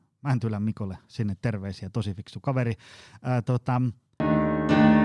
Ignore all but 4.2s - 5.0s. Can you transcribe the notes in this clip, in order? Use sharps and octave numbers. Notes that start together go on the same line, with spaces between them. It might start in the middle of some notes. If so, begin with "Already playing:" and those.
Already playing: D#2 D#3 A3 D4
D#2 D#3 A3 D4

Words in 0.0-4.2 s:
Mäntylän Mikolle sinne terveisiä, tosi fiksu kaveri. Ää, tota,